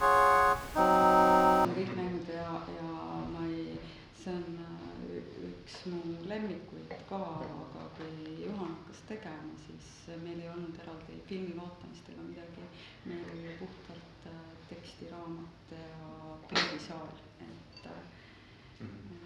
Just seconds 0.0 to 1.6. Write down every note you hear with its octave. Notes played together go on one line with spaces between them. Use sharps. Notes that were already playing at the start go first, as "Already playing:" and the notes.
Already playing: F4 G#4 C#5 F#5
F#3 C4 D#4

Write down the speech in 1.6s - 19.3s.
on kõik näinud ja, ja ma ei, see on äh, üks mu lemmikuid ka, aga kui Juhan hakkas tegema, siis meil ei olnud eraldi filmi vaatamist ega midagi. meil oli puhtalt äh, tekstiraamat ja pildisaal, et äh,